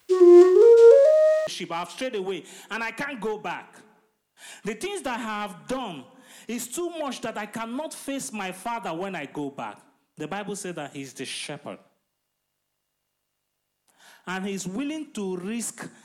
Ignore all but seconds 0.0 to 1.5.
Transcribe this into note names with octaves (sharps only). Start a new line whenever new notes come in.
F#4
F4
F#4
G#4
A#4
A#4
C#5
D#5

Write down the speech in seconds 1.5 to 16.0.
sheep. I have strayed away and I can't go back. The things that I have done is too much that I cannot face my father when I go back. The Bible says that he's the shepherd. And he's willing to risk